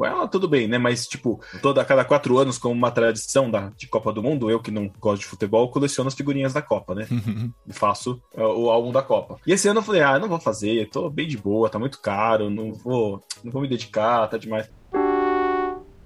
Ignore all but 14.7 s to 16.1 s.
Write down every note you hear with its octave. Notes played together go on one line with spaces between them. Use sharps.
D4 F#4 G4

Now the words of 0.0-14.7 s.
Ela tudo bem, né? Mas, tipo, toda cada quatro anos, como uma tradição da, de Copa do Mundo, eu que não gosto de futebol, coleciono coleciono as figurinhas da Copa, né? e faço uh, o álbum da Copa. E esse ano eu falei, ah, não vou fazer, tô bem de boa, tá muito caro, não vou, não vou me dedicar, tá demais.